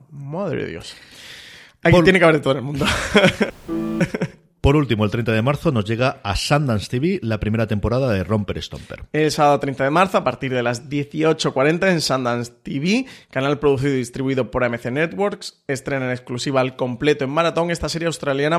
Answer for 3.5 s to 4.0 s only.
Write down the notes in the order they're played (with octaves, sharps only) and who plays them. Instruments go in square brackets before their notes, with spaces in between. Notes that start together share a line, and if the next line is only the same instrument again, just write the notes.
[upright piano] E3 [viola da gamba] G3 A3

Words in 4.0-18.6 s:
Por último, el 30 de marzo nos llega a Sundance TV la primera temporada de Romper Stomper. El sábado 30 de marzo, a partir de las 18.40 en Sundance TV, canal producido y distribuido por AMC Networks, estrena en exclusiva al completo en maratón esta serie australiana